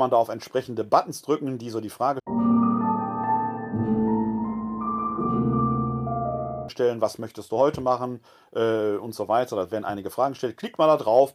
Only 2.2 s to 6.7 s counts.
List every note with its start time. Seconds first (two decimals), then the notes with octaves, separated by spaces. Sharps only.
2.26 A#1 A#2 G3 C4 A#5
2.39 D6
2.51 D6
2.63 D#6
2.81 A5
2.99 G5
3.11 A5
3.23 A5
3.71 A1 A2 A3
4.07 A#5
4.44 C6
4.81 D6
4.98 D6
5.16 D2 C3 F3 A#3 D6
5.53 D6
6.07 F5
6.25 D#5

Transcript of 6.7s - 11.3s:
stellen, was möchtest du heute machen äh, und so weiter. Da werden einige Fragen gestellt. Klickt mal da drauf,